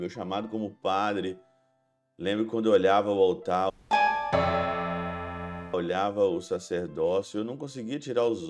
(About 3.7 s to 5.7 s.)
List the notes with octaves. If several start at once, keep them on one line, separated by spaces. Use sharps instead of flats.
D5 G#5 A5
F2 C#5 D5 E5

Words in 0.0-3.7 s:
meu chamado como padre. Lembro quando eu olhava o altar,